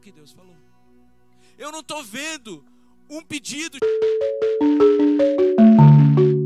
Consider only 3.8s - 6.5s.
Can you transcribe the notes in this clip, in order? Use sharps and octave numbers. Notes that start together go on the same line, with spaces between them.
A4
A4
C#5
A4
D4
G#4
D4
C#5
F#4
A3
D3
C#4
F#4